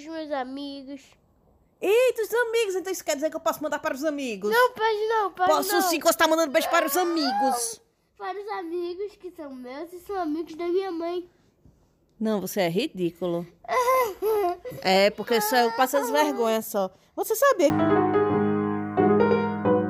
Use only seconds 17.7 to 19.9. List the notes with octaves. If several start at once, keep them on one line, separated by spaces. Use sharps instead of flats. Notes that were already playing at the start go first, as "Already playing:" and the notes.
Already playing: G#2 D#3 G#3
E4
G#4
F#4
G#4
G#2 D#3 G#3
G#2 E3 G#3 F#4
G#4
A#4
A#4
G#2 F#3 B4